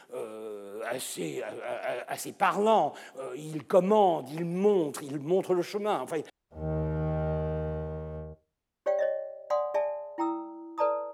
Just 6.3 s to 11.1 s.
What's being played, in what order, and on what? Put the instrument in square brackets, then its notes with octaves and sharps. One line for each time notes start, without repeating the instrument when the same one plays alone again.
[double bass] D#2 D#3
[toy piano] G4 C#5 D5 F5 G5
C#5 D#5 E5
D5 F5 F#5 G#5 C6 D#6
G#4 D5 E5 G#5 A5
E4 G5 A#5 D#6 E6
A4 B4 D5 A5 A#5 D#6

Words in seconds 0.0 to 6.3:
euh, assez, euh, assez parlant. Euh, il commande, il montre, il montre le chemin. Enfin,